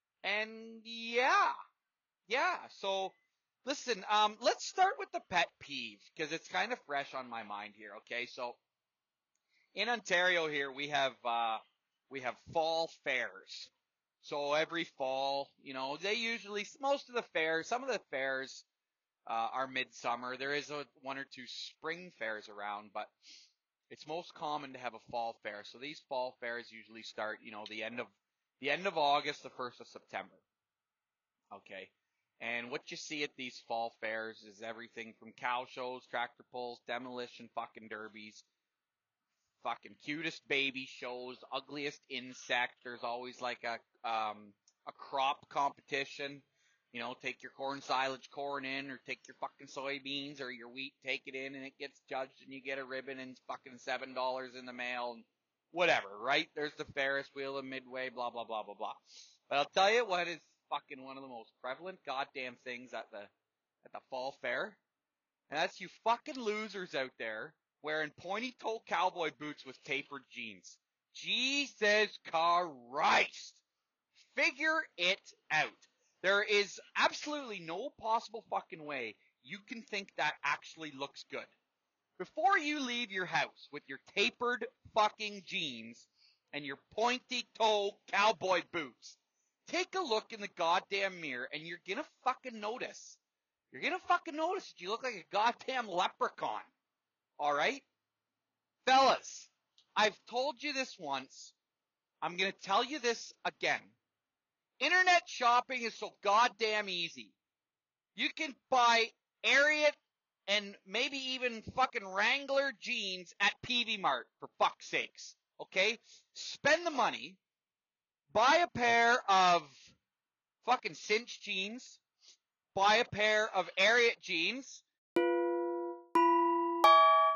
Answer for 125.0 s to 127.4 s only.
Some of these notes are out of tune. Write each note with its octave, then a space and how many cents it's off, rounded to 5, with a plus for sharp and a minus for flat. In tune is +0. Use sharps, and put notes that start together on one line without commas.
F4 -15 B4 +0
F4 -40 B5 +0
E5 -35 G#5 +0 D6 -45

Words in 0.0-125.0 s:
and yeah, yeah. So listen, um, let's start with the pet peeve because it's kind of fresh on my mind here. Okay, so in Ontario here we have uh, we have fall fairs. So every fall, you know, they usually most of the fairs, some of the fairs uh, our midsummer. There is a, one or two spring fairs around, but it's most common to have a fall fair. So these fall fairs usually start, you know, the end of the end of August, the first of September. Okay. And what you see at these fall fairs is everything from cow shows, tractor pulls, demolition fucking derbies, fucking cutest baby shows, ugliest insect. There's always like a um a crop competition you know, take your corn silage corn in or take your fucking soybeans or your wheat, take it in and it gets judged and you get a ribbon and it's fucking seven dollars in the mail and whatever, right? There's the Ferris wheel of Midway, blah, blah, blah, blah, blah. But I'll tell you what is fucking one of the most prevalent goddamn things at the, at the fall fair. And that's you fucking losers out there wearing pointy toe cowboy boots with tapered jeans. Jesus Christ! Figure it out. There is absolutely no possible fucking way you can think that actually looks good. Before you leave your house with your tapered fucking jeans and your pointy toe cowboy boots, take a look in the goddamn mirror and you're gonna fucking notice. You're gonna fucking notice that you look like a goddamn leprechaun. Alright? Fellas, I've told you this once. I'm gonna tell you this again. Internet shopping is so goddamn easy. You can buy Ariat and maybe even fucking Wrangler jeans at Peavey Mart, for fuck's sakes. Okay? Spend the money, buy a pair of fucking cinch jeans, buy a pair of Ariat jeans.